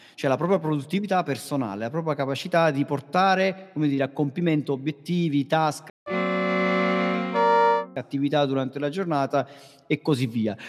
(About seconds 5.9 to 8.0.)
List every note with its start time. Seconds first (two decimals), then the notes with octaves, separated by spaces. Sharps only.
6.08 F#3 A#3 C4 D5
7.35 A#4 D5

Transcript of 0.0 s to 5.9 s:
cioè la propria produttività personale, la propria capacità di portare dire, a compimento obiettivi, task,